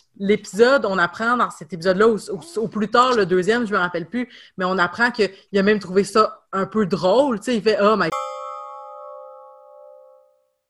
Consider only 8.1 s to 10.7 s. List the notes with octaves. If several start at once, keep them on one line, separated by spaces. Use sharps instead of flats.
C5 D5 G#5 C#6 D#6 E6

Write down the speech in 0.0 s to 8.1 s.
l'épisode, on apprend dans cet épisode-là, ou, plus tard, le deuxième, je me rappelle plus, mais on apprend qu'il a même trouvé ça un peu drôle, il fait «Oh my